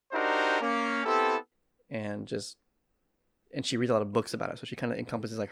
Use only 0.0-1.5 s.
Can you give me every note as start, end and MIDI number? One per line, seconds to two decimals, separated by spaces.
0.13 0.60 62
0.13 0.60 63
0.13 0.60 66
0.13 0.60 67
0.13 0.60 70
0.13 0.60 72
0.61 1.01 58
0.61 1.01 61
1.05 1.36 59
1.05 1.36 60
1.05 1.36 64
1.05 1.36 67
1.05 1.36 69